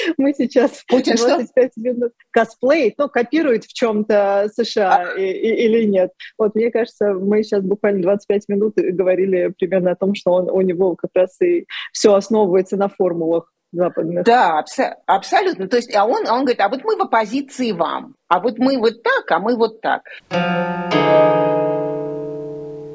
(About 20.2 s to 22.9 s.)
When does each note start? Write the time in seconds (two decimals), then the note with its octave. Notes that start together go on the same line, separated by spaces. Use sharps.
20.31 F3 F#3
20.91 D3 E3 G#3 D#4